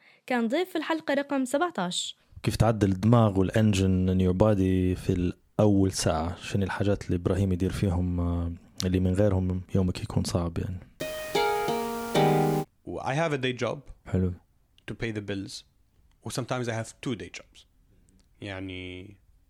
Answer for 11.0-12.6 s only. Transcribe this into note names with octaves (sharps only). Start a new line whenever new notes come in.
D#5
G#4 A#4 F5 F#5
A#3
D#3 G3 G#3 B3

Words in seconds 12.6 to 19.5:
I have a day job حلو to pay the bills و sometimes I have two day jobs يعني